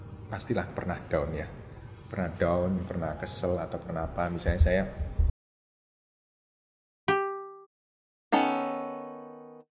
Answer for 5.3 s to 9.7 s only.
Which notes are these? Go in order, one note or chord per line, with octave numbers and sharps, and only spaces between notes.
G4
D#3 B3 C#4 A4